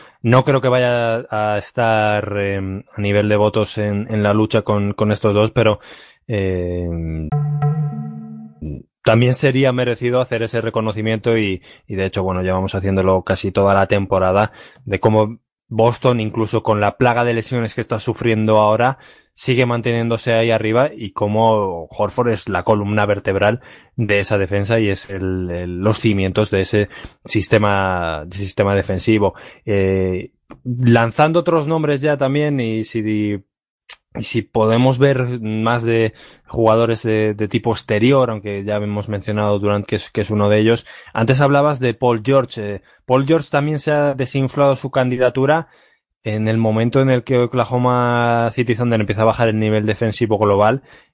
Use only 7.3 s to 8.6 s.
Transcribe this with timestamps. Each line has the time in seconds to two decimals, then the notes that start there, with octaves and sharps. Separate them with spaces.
7.32 D3
7.62 D3
7.72 D#3
7.82 D3
7.92 A3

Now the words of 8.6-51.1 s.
también sería merecido hacer ese reconocimiento y, y de hecho, bueno, llevamos haciéndolo casi toda la temporada de cómo Boston, incluso con la plaga de lesiones que está sufriendo ahora, sigue manteniéndose ahí arriba y como Horford es la columna vertebral de esa defensa y es el, los cimientos de ese sistema, sistema defensivo. Eh, lanzando otros nombres ya también y si y si podemos ver más de jugadores de, de, tipo exterior, aunque ya hemos mencionado Durant que es, que es uno de ellos. Antes hablabas de Paul George. Eh, Paul George también se ha desinflado su candidatura en el momento en el que Oklahoma City Thunder empieza a bajar el nivel defensivo global.